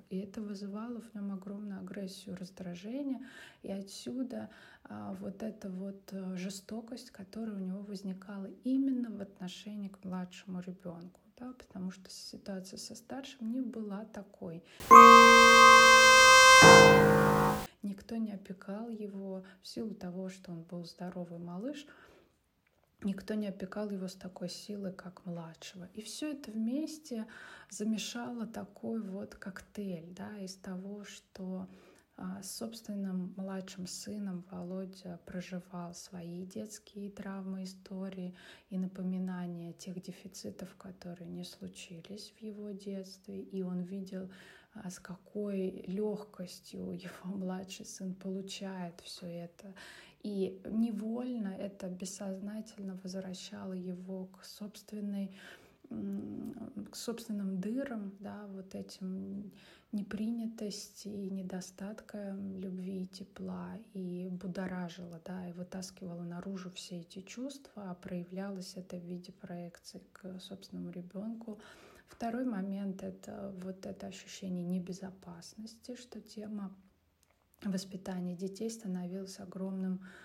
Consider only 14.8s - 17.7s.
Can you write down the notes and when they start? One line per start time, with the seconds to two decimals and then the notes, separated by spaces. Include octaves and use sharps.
14.91 A#3 C5 C6 C#6 D#6
16.62 G#1 C#2 A#4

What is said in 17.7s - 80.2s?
Никто не опекал его в силу того, что он был здоровый малыш. Никто не опекал его с такой силой, как младшего. И все это вместе замешало такой вот коктейль да, из того, что с собственным младшим сыном Володя проживал свои детские травмы, истории и напоминания тех дефицитов, которые не случились в его детстве. И он видел, а, с какой легкостью его младший сын получает все это. И невольно это бессознательно возвращало его к собственной к собственным дырам, да, вот этим непринятости и недостатка любви и тепла, и будоражила, да, и вытаскивала наружу все эти чувства, а проявлялось это в виде проекции к собственному ребенку. Второй момент— это вот это ощущение небезопасности, что тема воспитания детей становилась огромным